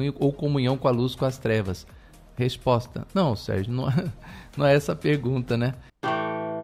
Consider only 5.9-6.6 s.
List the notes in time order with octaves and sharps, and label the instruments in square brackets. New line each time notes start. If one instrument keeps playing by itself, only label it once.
[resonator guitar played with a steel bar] A2 E3 A3 G4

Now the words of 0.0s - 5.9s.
ou comunhão com a luz com as trevas? Resposta: Não, Sérgio, não, é, não é essa a pergunta, né?